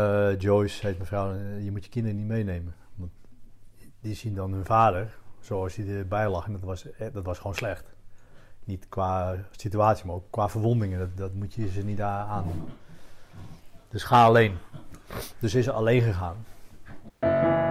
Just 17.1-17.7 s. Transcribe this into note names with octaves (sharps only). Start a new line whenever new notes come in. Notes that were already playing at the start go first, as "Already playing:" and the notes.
F#1 E4
E3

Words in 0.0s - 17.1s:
Joyce, heet mevrouw, je moet je kinderen niet meenemen. Want die zien dan hun vader, zoals hij erbij lag. En dat was, dat was gewoon slecht. Niet qua situatie, maar ook qua verwondingen. Dat, dat moet je ze niet a- aandoen. Dus ga alleen. Dus is ze alleen gegaan.